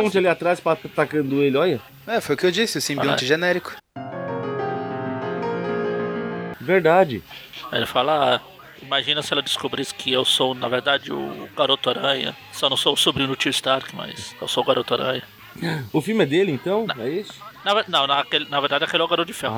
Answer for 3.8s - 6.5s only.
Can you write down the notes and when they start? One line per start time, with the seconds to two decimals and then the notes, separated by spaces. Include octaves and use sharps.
3.96 C3 F5
4.12 F3 C#5
4.28 C3 A#4
4.43 C3 G#4
4.59 F3 G4
4.75 C3
4.91 C3
5.06 C3
5.22 F3 G#4
5.37 A#2 A#4
5.54 F3
5.64 G#4
5.69 A#2
5.84 F3 G#4
6.00 A#2
6.16 A#2
6.31 F3